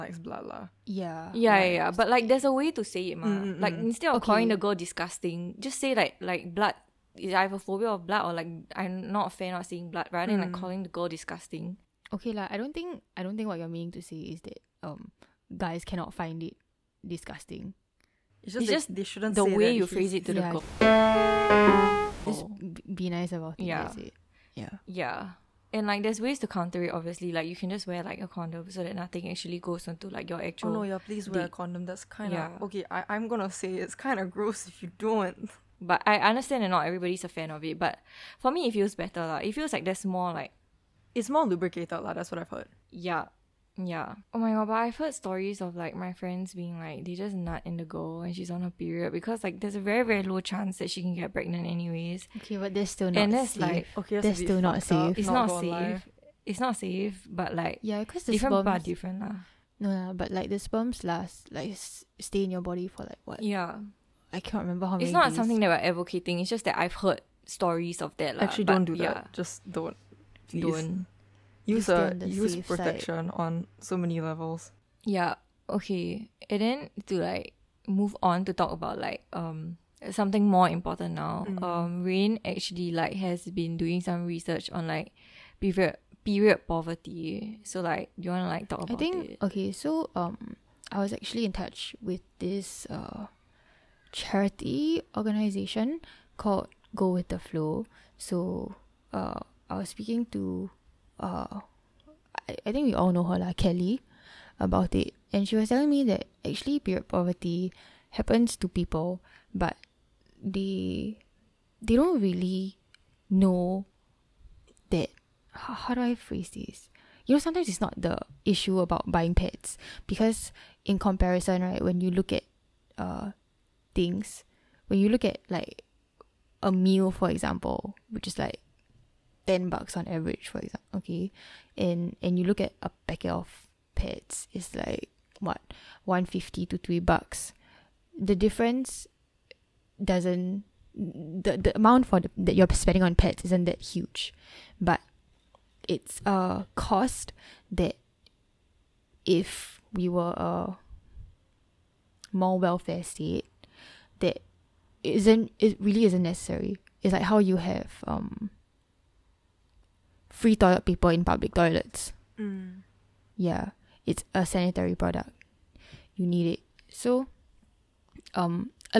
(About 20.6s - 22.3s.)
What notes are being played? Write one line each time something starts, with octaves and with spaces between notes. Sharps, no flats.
A3 A4
G#4
G#3
G3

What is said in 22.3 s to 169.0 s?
just be nice about it. Yeah. It. Yeah. Yeah. And like there's ways to counter it obviously. Like you can just wear like a condom so that nothing actually goes onto like your actual Oh no, yeah, please wear a condom. That's kind of Yeah. okay. I I'm gonna say it's kind of gross if you don't. But I understand that not everybody's a fan of it. But for me it feels better lah. It feels like there's more like It's more lubricated lah. That's what I've heard. Yeah. Yeah. Oh my god, but I've heard stories of like my friends being like they just nut in the girl when she's on her period because like there's a very, very low chance that she can get pregnant anyways. Okay, but that's still not And that's safe. like Okay, That's a bit still not fucked up, safe. it's not, gonna lie. safe. It's not safe, but like yeah, because the different people are sperms. different lah. No, lah, but like the sperms last like stay in your body for like what? Yeah. I can't remember how many. It's not days. something that we're advocating, it's just that I've heard stories of that. lah. Actually, But don't do that. yeah, Just don't. Please. Don't. Use Just a use safe side. protection on so many levels. Yeah. Okay. And then to like move on to talk about like um something more important now. Mm. Um Rain actually like has been doing some research on like period period poverty. So like do you wanna like talk about I think it? okay, so um, I was actually in touch with this uh charity organization called Go with the Flow. So uh, I was speaking to uh, I, I think we all know her lah, Kelly, about it, and she was telling me that actually period poverty happens to people, but they they don't really know that how, how do I phrase this? You know, sometimes it's not the issue about buying pets because in comparison, right, when you look at uh things, when you look at like a meal, for example, which is like ten bucks on average, for example, okay, and and you look at a packet of pets, it's like what one fifty to three bucks. The difference doesn't the the amount for the, that you're spending on pets isn't that huge, but it's a cost that if we were a more welfare state isn't it really isn't necessary. It's like how you have um free toilet paper in public toilets. Mm. Yeah, it's a sanitary product. You need it. So, um, a